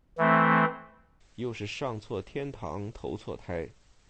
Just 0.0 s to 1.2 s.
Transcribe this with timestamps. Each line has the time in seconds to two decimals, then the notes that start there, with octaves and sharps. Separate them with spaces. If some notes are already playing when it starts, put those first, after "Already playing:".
0.18 E3 A3 C4